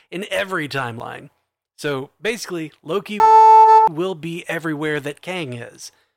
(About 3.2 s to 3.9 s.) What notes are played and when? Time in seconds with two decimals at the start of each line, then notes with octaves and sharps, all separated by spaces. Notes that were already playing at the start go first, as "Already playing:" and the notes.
Already playing: A4
3.67 A4